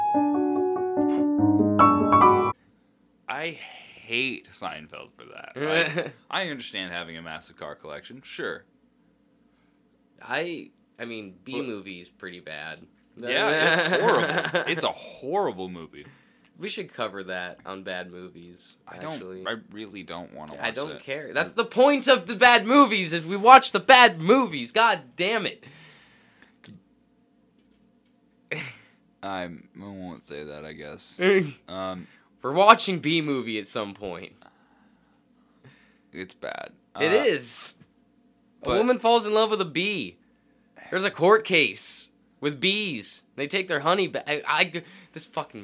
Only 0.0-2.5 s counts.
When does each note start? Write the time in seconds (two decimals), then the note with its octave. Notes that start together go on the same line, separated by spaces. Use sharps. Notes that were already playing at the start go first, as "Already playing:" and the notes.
Already playing: G#5
0.14 D4
0.34 F#4
0.56 F#4
0.76 F#4
0.97 D4
1.18 D4
1.38 G#2
1.59 G#3
1.79 D4 C#6 E6
2.01 G#3
2.12 C#6
2.21 F#4 B5 D6